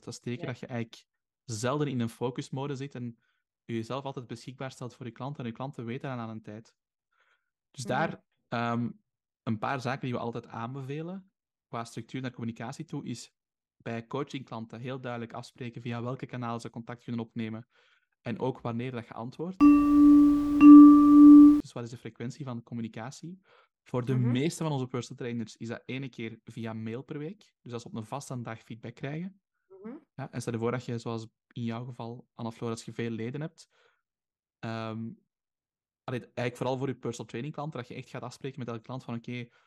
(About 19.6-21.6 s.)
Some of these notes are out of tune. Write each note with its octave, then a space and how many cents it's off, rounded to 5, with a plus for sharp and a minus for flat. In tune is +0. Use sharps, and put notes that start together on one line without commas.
D4 -15
D4 -5